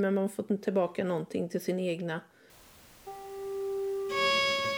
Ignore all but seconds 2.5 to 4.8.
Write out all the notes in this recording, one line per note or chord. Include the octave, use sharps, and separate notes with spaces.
G4
C#5